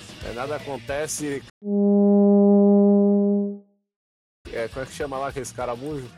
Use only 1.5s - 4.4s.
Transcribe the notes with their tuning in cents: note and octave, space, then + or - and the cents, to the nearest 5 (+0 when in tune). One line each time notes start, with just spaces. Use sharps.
G#3 -45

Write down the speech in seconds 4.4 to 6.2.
É, como é que chama lá aqueles caramujos?